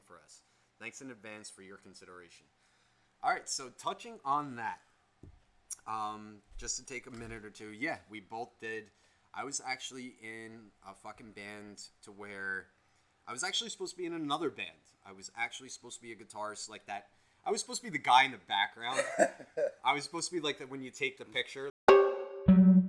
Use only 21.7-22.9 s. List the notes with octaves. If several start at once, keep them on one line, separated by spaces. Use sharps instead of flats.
G4 C5 C#5
F#3 G3